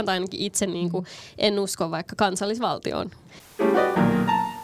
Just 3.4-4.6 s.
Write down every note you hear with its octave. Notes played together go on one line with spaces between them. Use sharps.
G3 A3 C#4 E4 G4 G#4
F#4 G4 B4 D5 D#5
B1 A#2 D#3 A#4
A5 A#5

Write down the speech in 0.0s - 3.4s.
Tai ainakin itse niinku mm. en usko vaikka kansallisvaltioon.